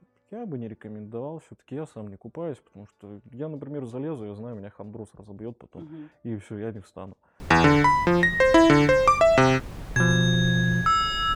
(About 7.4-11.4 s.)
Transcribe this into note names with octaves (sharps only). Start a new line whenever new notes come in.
E2
D3
B5
F3
A#6
C5
E4
D3
C5
D6
E5
C3
B2 F3 G#6
E6